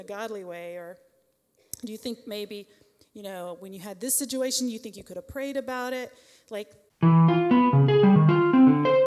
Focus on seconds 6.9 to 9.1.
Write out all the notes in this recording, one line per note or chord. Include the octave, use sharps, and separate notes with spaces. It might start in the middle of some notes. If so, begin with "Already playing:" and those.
E3
F4
B3
C#3
G#4
G3
D#3
F4
C4
D3
C5